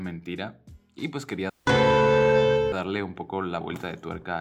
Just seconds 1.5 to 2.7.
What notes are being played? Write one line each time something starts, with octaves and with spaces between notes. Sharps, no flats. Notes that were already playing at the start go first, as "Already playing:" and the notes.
C#2 A2 C#3 F#3 A4 B4 C5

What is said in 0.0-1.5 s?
mentira. Y pues quería